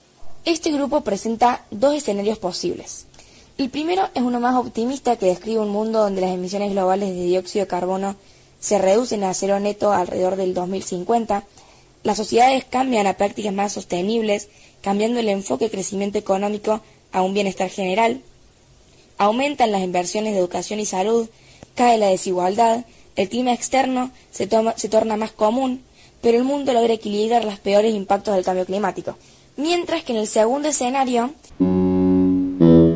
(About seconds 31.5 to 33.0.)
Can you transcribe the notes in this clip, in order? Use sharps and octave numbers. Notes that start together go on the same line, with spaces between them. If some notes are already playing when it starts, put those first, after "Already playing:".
F#2
E2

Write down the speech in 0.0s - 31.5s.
Este grupo presenta dos escenarios posibles. El primero es uno más optimista que describe un mundo donde las emisiones globales de dióxido de carbono se reducen a cero neto alrededor del 2050 las sociedades cambian a prácticas más sostenibles, cambiando el enfoque de crecimiento económico a un bienestar general. Aumentan las inversiones de educación y salud, cae la desigualdad, el clima externo se, torna más común, pero el mundo logra equilibrar los peores impactos del cambio climático. Mientras que en el segundo escenario,